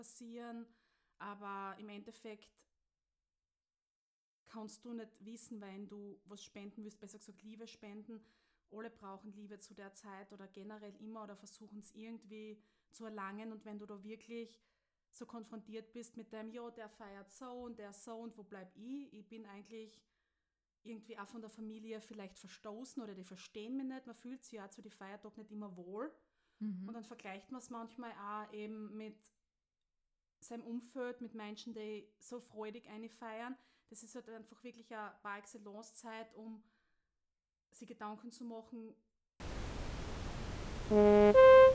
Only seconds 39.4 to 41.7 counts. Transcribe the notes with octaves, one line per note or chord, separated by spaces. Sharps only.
G#3
C5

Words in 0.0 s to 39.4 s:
passieren, aber im Endeffekt kannst du nicht wissen, wenn du was spenden willst, besser gesagt Liebe spenden. Alle brauchen Liebe zu der Zeit oder generell immer oder versuchen es irgendwie zu erlangen und wenn du da wirklich so konfrontiert bist mit dem, ja, der feiert so und der so und wo bleib ich? Ich bin eigentlich irgendwie auch von der Familie vielleicht verstoßen oder die verstehen mich nicht. Man fühlt sich ja zu den Feiertagen nicht immer wohl. Mhm. Und dann vergleicht man es manchmal auch eben mit seinem Umfeld, mit Menschen, die so freudig eine feiern. Das ist halt einfach wirklich eine par excellence Zeit, um sich Gedanken zu machen,